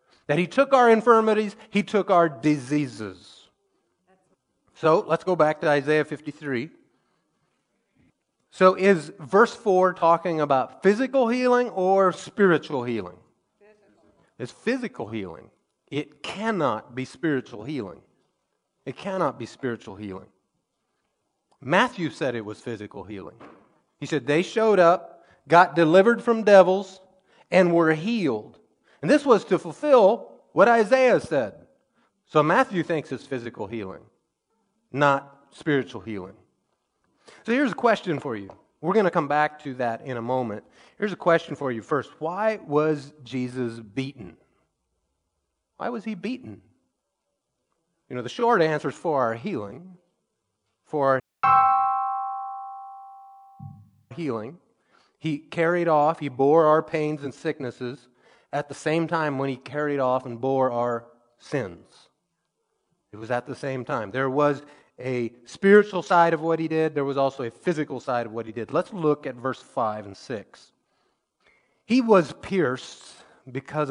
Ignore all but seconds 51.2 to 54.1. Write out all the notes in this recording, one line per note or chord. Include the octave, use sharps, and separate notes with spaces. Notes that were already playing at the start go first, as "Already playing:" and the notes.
G5 C6 C#6 E6